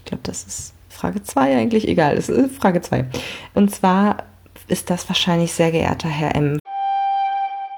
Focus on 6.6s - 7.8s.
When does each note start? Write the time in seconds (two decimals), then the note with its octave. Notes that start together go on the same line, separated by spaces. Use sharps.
6.71 G5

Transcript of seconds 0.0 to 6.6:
glaube das ist Frage 2 eigentlich, egal, es ist Frage 2. Und zwar ist das wahrscheinlich sehr geehrter Herr M